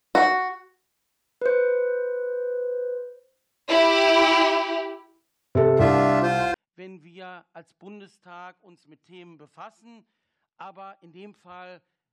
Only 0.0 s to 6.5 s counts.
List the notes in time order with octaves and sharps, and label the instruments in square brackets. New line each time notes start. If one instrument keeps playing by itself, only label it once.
[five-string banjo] F#4
[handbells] B4 C5
[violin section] E4 G4
[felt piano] C3 A4
[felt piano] C2 [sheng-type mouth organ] D4 F4 E5
[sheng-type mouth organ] F4 C5